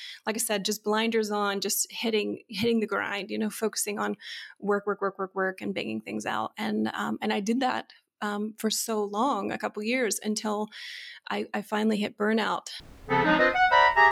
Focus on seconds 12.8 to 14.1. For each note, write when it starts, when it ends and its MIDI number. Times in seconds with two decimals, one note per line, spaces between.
13.09 13.24 49
13.09 13.24 53
13.09 13.24 59
13.09 13.24 60
13.09 13.24 69
13.24 13.36 53
13.24 13.36 54
13.24 13.36 56
13.24 13.36 60
13.24 13.36 62
13.24 13.36 63
13.38 13.48 60
13.38 13.48 62
13.38 13.48 65
13.38 13.48 71
13.38 13.48 72
13.38 13.48 75
13.55 13.66 78
13.71 13.87 72
13.71 13.87 74
13.71 13.87 76
13.71 13.87 78
13.71 13.87 82
13.71 13.87 83
13.96 14.08 67
13.96 14.08 68
13.96 14.08 76
13.96 14.08 80
13.96 14.08 82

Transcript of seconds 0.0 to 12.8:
like I said, just blinders on, just hitting hitting the grind, you know, focusing on work, work, work, work, work, and banging things out. And um, and I did that um, for so long, a couple years, until I, I finally hit burnout.